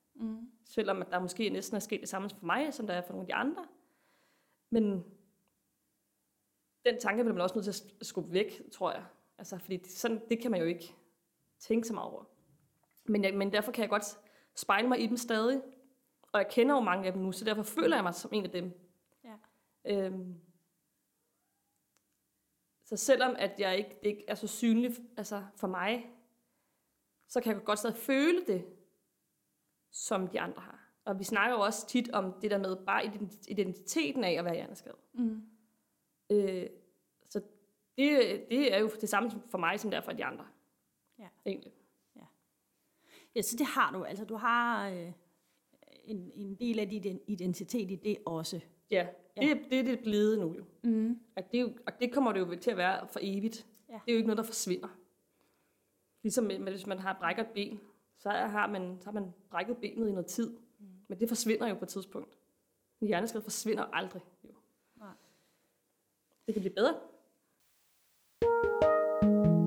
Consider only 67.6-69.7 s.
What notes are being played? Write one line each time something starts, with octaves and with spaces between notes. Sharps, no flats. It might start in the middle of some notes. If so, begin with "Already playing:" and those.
A#4
G#4
D#5
G#3
E3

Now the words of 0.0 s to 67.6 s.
Mm. Selvom at der måske næsten er sket det samme for mig, som der er for nogle af de andre. Men den tanke bliver man også nødt til at skubbe væk, tror jeg. Altså, fordi sådan, det kan man jo ikke tænke så meget over. Men, jeg, men derfor kan jeg godt spejle mig i dem stadig. Og jeg kender jo mange af dem nu, så derfor føler jeg mig som en af dem. Ja. Øhm, så selvom at jeg ikke, ikke er så synligt altså for mig, så kan jeg godt stadig føle det, som de andre har. Og vi snakker jo også tit om det der med bare ident- identiteten af at være hjerneskadet. Mm. Øh, så det, det er jo det samme for mig, som det er for de andre. Ja. Egentlig. Ja, så det har du. Altså, du har øh, en, en del af din identitet i det også. Ja, Ja. det, det er det blevet nu jo. Mm. At det jo. Og det kommer det jo til at være for evigt. Ja. Det er jo ikke noget, der forsvinder. Ligesom hvis man har brækket et ben, så har man, så har man brækket benet i noget tid. Mm. Men det forsvinder jo på et tidspunkt. En hjerneskade forsvinder aldrig. Jo. Nej. Det kan blive bedre.